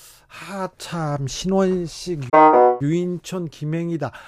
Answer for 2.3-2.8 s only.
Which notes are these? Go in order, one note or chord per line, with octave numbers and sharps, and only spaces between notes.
D#3
B2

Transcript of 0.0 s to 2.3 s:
아, 참, 신원식,